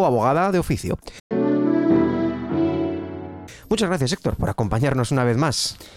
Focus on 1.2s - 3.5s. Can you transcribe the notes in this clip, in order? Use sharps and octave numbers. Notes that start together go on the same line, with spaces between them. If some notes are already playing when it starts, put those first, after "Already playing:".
C3 F#3 A3 D4
E4
E2 B2 G3
F#2 D3 F#3 E4